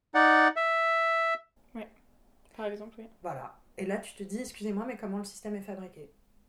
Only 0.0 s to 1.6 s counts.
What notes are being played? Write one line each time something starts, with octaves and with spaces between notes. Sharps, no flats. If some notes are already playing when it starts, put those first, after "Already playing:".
D#4 D5 F#5
E5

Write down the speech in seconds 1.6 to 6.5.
Oui, par exemple, oui. Voilà. Et là, tu te dis, excusez-moi, mais comment le système est fabriqué?